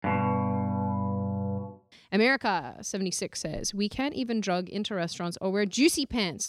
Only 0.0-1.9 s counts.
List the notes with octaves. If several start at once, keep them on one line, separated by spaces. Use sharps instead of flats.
G2 B2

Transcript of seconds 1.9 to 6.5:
America 76 says we can't even drug into restaurants or wear juicy pants.